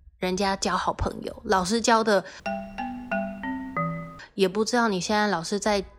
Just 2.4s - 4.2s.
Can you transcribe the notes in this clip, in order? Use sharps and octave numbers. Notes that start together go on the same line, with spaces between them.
G3 G5
B3 G5
G3 G5
C4
E3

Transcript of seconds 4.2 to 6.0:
也不知道你现在老师在